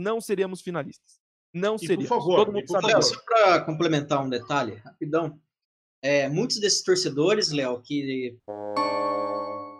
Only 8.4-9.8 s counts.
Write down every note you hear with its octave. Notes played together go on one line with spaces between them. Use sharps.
G#2
D4 C#6